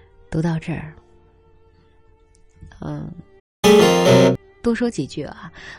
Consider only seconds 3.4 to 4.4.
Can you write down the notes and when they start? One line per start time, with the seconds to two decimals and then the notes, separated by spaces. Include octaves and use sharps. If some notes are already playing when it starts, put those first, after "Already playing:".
3.64 G3 A3 G#4 B5
3.79 F2 D#3 F4
4.05 C2 F#2 C3 F#3